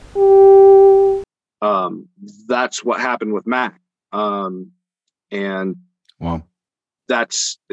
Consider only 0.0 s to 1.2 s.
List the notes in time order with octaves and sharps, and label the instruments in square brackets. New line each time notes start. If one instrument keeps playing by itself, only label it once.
[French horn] G4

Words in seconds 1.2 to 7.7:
um, that's what happened with mac um, and wow that's